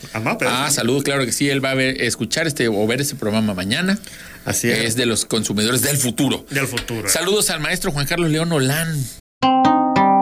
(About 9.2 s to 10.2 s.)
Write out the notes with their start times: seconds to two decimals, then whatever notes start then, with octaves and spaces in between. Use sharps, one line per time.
9.42 C4
9.65 D#4
9.96 G3